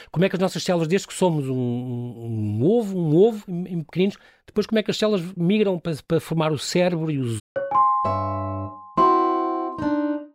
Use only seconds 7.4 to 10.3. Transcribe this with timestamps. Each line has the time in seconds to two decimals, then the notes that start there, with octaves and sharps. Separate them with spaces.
7.56 C#5
7.71 G#5 C6
8.04 G2 C#5 E5
8.97 C4 E4 F#4 C6
9.78 D4 D#4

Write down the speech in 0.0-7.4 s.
Como é que as nossas células, desde que somos um, um, ovo, um ovo em pequeninos, depois como é que as células migram para, para formar o cérebro e os